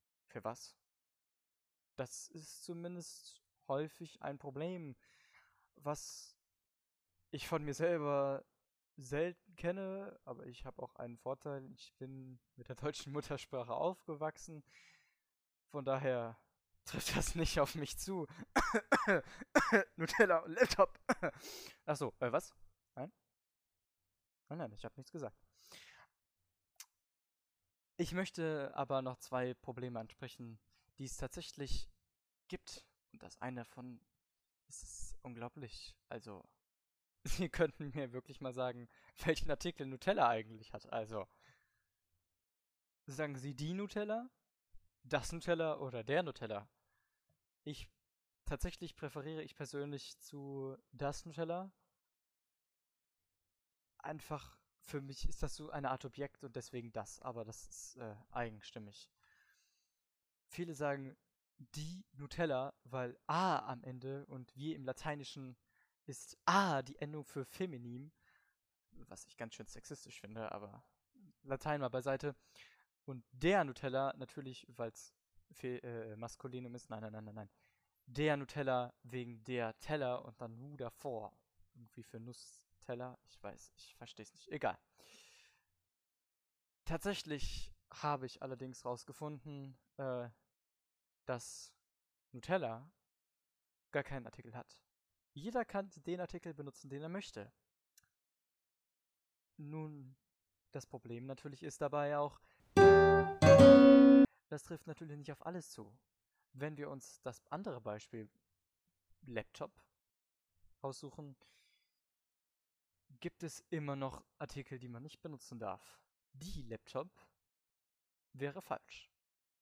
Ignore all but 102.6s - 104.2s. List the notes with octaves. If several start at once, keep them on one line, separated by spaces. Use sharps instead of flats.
E2 G4
D#3 C#5
B3 C#4